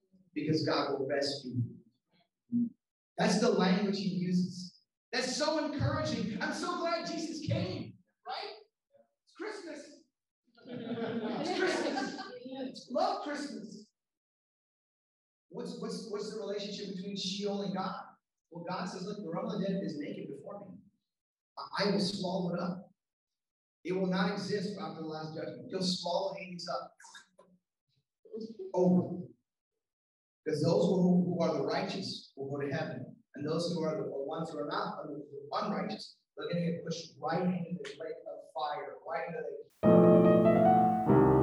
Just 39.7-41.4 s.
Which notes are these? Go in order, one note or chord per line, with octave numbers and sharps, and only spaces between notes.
B1 A2 F3 A3 D#5
D5
D#5
D5
D#5
E5
F5
F#5
C2 C3 D#3